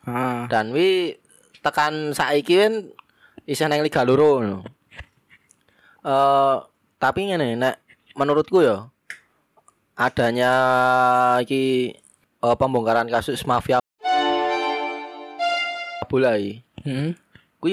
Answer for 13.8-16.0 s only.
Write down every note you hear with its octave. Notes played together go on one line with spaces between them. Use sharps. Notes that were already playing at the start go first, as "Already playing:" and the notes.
D4 F4 A4 F#5
G5
F5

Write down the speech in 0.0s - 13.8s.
Ah. dan wi tekan saiki kan isih nang Liga Loro. Eh tapi ngene nek menurutku ya adanya iki eh, pembongkaran kasus mafia